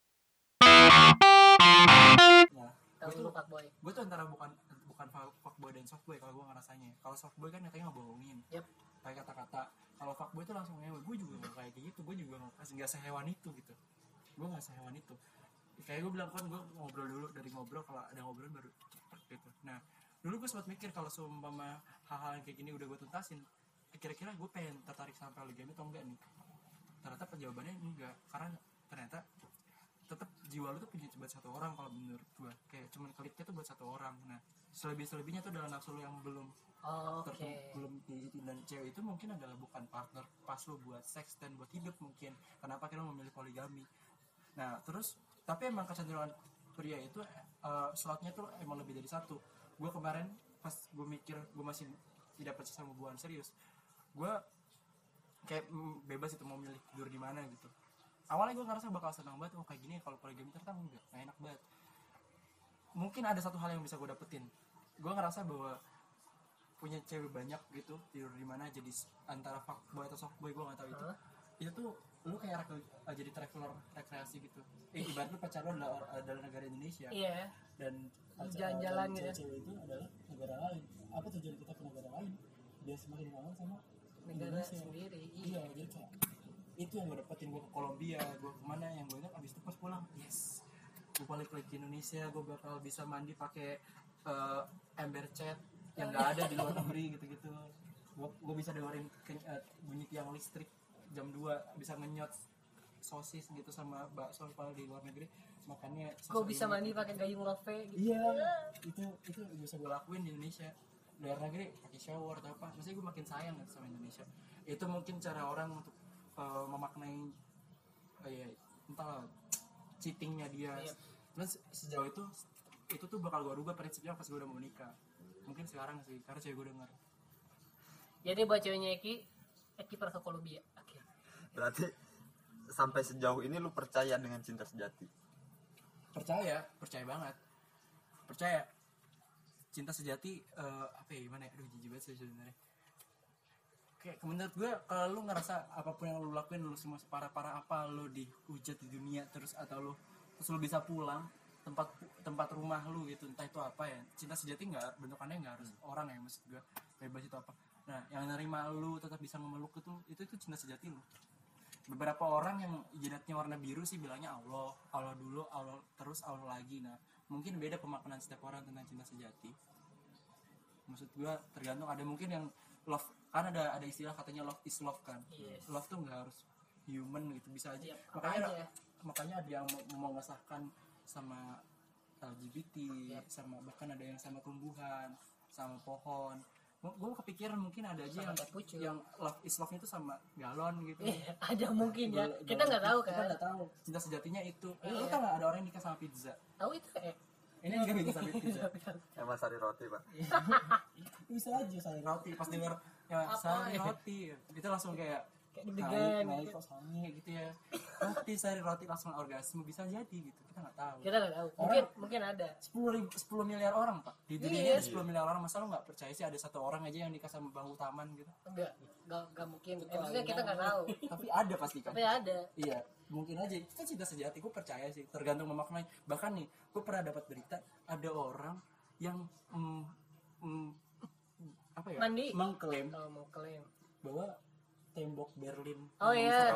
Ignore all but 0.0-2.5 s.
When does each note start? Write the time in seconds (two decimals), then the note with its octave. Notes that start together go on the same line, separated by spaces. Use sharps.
0.62 B3 E4
0.90 D#2
1.22 G4
1.60 F3
1.88 G#2 C3
2.18 F4